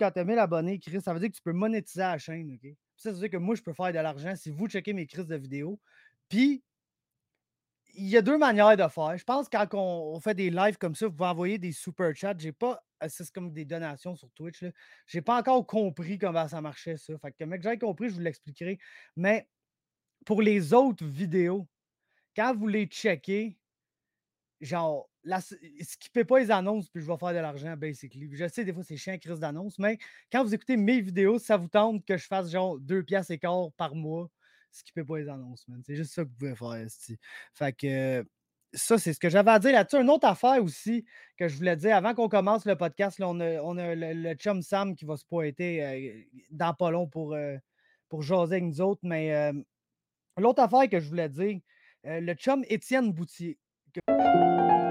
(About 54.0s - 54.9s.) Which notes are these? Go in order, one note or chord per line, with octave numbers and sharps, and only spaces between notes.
C#4 E5
F#5
F5
F3
F#5
A#3 G5
G#5